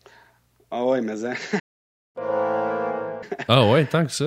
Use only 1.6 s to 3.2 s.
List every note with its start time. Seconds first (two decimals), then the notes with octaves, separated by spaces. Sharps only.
2.17 A2 E3 A#3 C5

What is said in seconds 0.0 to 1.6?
Ah ouais, mais hein.